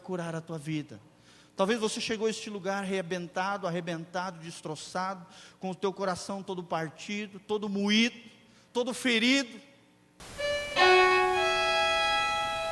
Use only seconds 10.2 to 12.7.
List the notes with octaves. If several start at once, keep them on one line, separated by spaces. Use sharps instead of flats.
D5
F#4 G#5
E5 G#5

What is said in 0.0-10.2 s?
curar a tua vida. Talvez você chegou a este lugar arrebentado, arrebentado, destroçado, com o teu coração todo partido, todo moído, todo ferido.